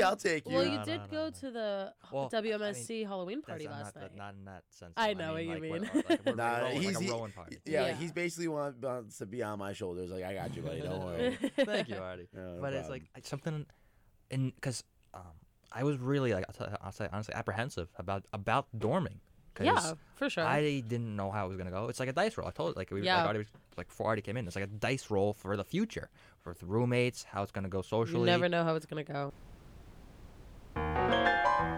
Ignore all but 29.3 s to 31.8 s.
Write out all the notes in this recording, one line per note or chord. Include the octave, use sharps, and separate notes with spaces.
D#2
B2 F#3
A#3 E4 C5 C#5 G#6 G7
F5 G#5 G6 A6 C7
D5 G#5 B5 C6
E2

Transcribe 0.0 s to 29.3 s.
I'll take you. Well, you no, did no, go no. to the Well, I WMSC Halloween party last not, night. Not in that sense. I though. know what you like, mean. we're- like, we're Nah, rolling, he's like he- a rolling party. Yeah, Yeah. he's basically want, wants to be on my shoulders. Like I got you, buddy. Don't worry. Thank you, Ardi. No but it's like something, in because um, I was really like I'll, tell, I'll say honestly apprehensive about about dorming. Yeah, for sure. I didn't know how it was gonna go. It's like a dice roll. I told it like we Yeah. like, was, like before Ardi came in. It's like a dice roll for the future, for the roommates, how it's gonna go socially. you never know how it's gonna go.